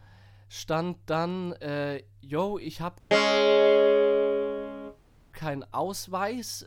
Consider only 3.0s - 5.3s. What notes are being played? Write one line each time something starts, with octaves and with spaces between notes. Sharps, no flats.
G#3 C#4